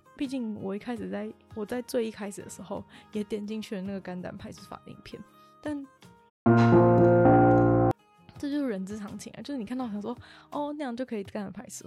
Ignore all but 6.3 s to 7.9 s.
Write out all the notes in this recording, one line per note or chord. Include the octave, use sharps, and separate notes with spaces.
A#2
F3
F3
A#1